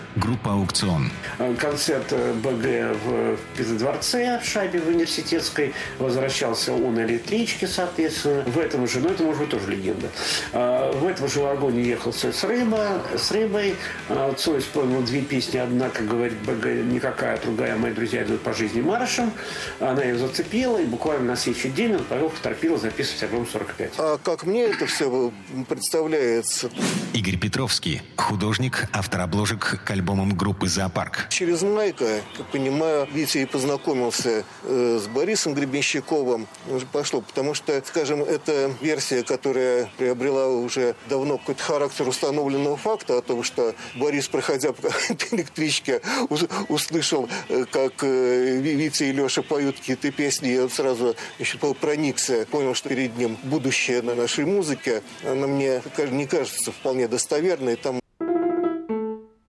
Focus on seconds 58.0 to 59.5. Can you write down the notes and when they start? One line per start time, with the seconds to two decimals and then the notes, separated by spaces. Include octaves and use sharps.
58.20 E4
58.28 F4
58.35 E4
58.42 F4
58.49 E4
58.57 F4
58.63 E4
58.89 A3